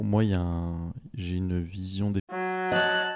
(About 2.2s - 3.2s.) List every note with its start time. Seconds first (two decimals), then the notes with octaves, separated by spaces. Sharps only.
2.31 F#3
2.72 C#5 D#5 A5 F#6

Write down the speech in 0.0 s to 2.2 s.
moi, j'ai une vision des